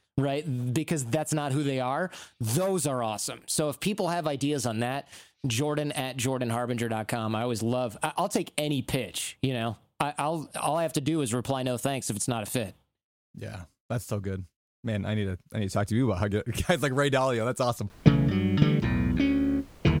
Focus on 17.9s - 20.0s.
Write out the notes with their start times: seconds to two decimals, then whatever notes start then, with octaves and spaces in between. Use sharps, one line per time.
18.06 B1 C#3 E3 A3
18.28 G2 F#3
18.62 D3 E3 G3 A3
18.82 B1 E2 A2
19.16 D2 C#4
19.85 G1 D#2 D3 E3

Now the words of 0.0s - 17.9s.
Right. Because that's not who they are. Those are awesome. So if people have ideas on that, Jordan at jordanharbinger.com. I always love, I'll take any pitch, you know, I, I'll, all I have to do is reply no thanks if it's not a fit. yeah, that's so good. Man, I need to, I need to talk to you about how good guys like Ray Dalio. That's awesome.